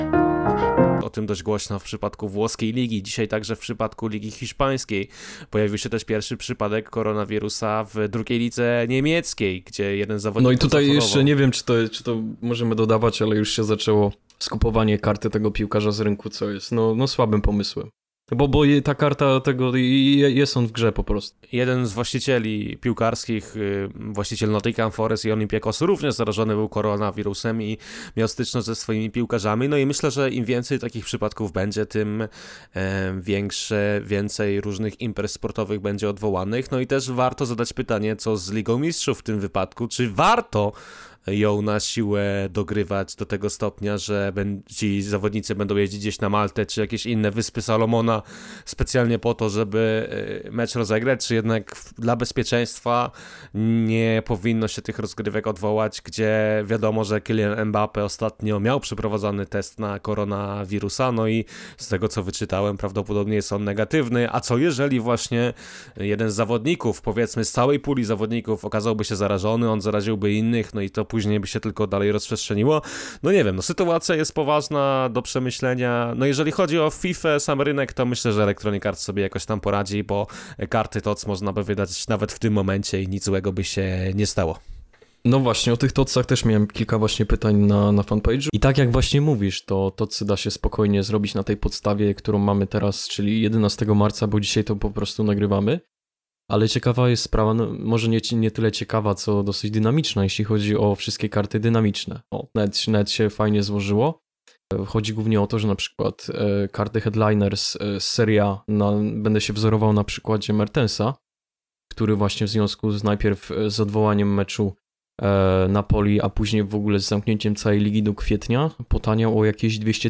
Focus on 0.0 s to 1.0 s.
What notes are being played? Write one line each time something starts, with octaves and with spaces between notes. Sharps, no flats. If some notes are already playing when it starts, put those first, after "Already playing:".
Already playing: D#2 D#4
D#3 F4
C2 G#4
A#4
C3 F3 C5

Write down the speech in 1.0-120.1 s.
o tym dość głośno w przypadku włoskiej ligi, dzisiaj także w przypadku ligi hiszpańskiej. Pojawił się też pierwszy przypadek koronawirusa w drugiej lidze niemieckiej, gdzie jeden zawodnik. No i tutaj jeszcze nie wiem, czy to, czy to możemy dodawać, ale już się zaczęło skupowanie karty tego piłkarza z rynku, co jest no, no słabym pomysłem. Bo, bo ta karta tego, jest on w grze po prostu. Jeden z właścicieli piłkarskich, y, właściciel Nottingham Forest i Olympiakos również zarażony był koronawirusem i miał styczność ze swoimi piłkarzami. No i myślę, że im więcej takich przypadków będzie, tym e, większe, więcej różnych imprez sportowych będzie odwołanych. No i też warto zadać pytanie, co z Ligą Mistrzów w tym wypadku. Czy warto ją na siłę dogrywać do tego stopnia, że ci zawodnicy będą jeździć gdzieś na Maltę czy jakieś inne wyspy Salomona specjalnie po to, żeby e, mecz rozegrać, czy jednak dla bezpieczeństwa nie powinno się tych rozgrywek odwołać, gdzie wiadomo, że Kylian Mbappe ostatnio miał przeprowadzony test na koronawirusa, no i z tego co wyczytałem, prawdopodobnie jest on negatywny, a co jeżeli właśnie jeden z zawodników, powiedzmy z całej puli zawodników okazałby się zarażony, on zaraziłby innych, no i to później później by się tylko dalej rozprzestrzeniło. No nie wiem, no sytuacja jest poważna, do przemyślenia. No jeżeli chodzi o FIFA, sam rynek, to myślę, że Electronic Arts sobie jakoś tam poradzi, bo karty TOC można by wydać nawet w tym momencie i nic złego by się nie stało. No właśnie, o tych tocach też miałem kilka właśnie pytań na, na fanpage'u. I tak jak właśnie mówisz, to tocy da się spokojnie zrobić na tej podstawie, którą mamy teraz, czyli 11 marca, bo dzisiaj to po prostu nagrywamy. Ale ciekawa jest sprawa, no, może nie, nie tyle ciekawa, co dosyć dynamiczna, jeśli chodzi o wszystkie karty dynamiczne. O, net się fajnie złożyło. E, chodzi głównie o to, że na przykład e, karty Headliners e, seria na, będę się wzorował na przykładzie Mertensa, który właśnie w związku z najpierw e, z odwołaniem meczu Napoli, a później w ogóle z zamknięciem całej ligi do kwietnia potaniał o jakieś 200